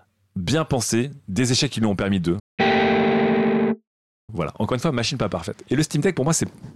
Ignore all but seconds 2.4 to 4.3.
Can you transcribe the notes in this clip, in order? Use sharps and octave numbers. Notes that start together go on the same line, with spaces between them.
A3 A#3 G4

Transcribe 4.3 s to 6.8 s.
Voilà. Encore une fois, machine pas parfaite. Et le Steam Deck, pour moi, c'est